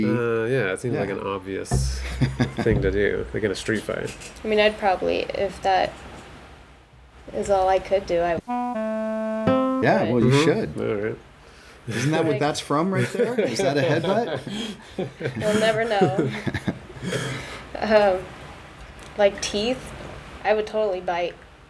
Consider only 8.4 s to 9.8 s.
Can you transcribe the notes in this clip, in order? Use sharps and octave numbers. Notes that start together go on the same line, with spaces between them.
B3
A3
C4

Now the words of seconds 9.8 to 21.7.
yeah. would. Well, you Mhm. should. All right. Isn't that what that's from right there? Is that a headbutt? We'll never know. um, like teeth, I would totally bite.